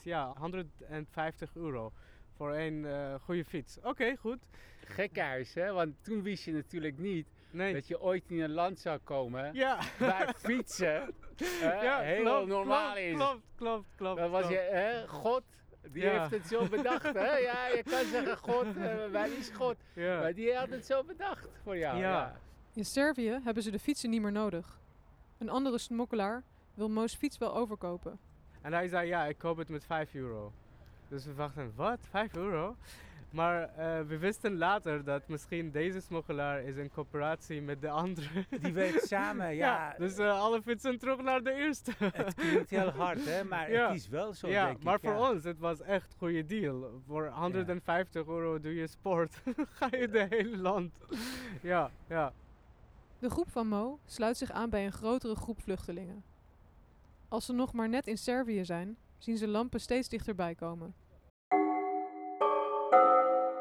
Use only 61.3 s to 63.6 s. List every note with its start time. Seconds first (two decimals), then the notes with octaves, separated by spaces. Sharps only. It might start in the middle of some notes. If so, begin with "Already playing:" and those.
61.51 D#4 G4 F#5
62.41 G#4 C#5 D5 A5 C#6 D6
62.92 C#4 E4 A4 C5 F#5 E6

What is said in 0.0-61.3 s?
Ja, 150 euro voor een eh, goede fiets. Oké, goed. Gekhuis, hè? Want toen wist je natuurlijk niet Nee. dat je ooit in een land zou komen Ja. waar fietsen ja, heel klopt, normaal klopt, is. Klopt, klopt, klopt. Dat was klopt. je, hè, God, die Ja. heeft het zo bedacht, hè? Ja, je kan zeggen God, eh, wij is God. Ja. Maar die had het zo bedacht voor jou. Ja. Ja. In Servië hebben ze de fietsen niet meer nodig. Een andere smokkelaar wil Mo's fiets wel overkopen. En hij zei, ja, ik koop het met 5 euro. Dus we wachten, wat? 5 euro? Maar eh, we wisten later dat misschien deze smokkelaar is in coöperatie met de andere. Die werkt samen, ja. dus eh, alle fietsen terug naar de eerste. Het klinkt heel hard, hè? Maar Ja. het is wel zo, ja, denk ik. maar voor ja. ons, het was echt een goede deal. Voor 150 euro doe je sport. Ga je de hele land. ja, ja. De groep van Mo sluit zich aan bij een grotere groep vluchtelingen. Als ze nog maar net in Servië zijn, zien ze lampen steeds dichterbij komen.